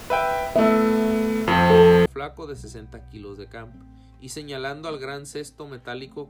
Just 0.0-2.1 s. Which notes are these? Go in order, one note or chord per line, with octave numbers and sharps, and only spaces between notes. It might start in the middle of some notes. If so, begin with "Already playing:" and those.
B4 E5 G5
A3 B3 E5
F2 F3 C4
A4